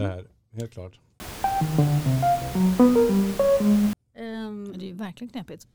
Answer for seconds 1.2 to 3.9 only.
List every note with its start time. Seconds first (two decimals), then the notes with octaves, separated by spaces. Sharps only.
1.44 G5
1.61 D#3
1.78 D3
2.06 C3
2.23 F5
2.42 C2
2.55 F#3
2.80 B3
2.96 A#4
3.09 G3
3.39 C#5
3.60 G#3